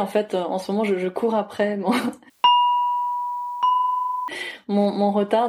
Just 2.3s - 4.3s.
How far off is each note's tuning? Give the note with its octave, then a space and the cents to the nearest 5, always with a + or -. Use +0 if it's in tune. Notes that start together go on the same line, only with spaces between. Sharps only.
B5 -20
B5 +20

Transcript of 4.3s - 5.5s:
mon, mon, retard.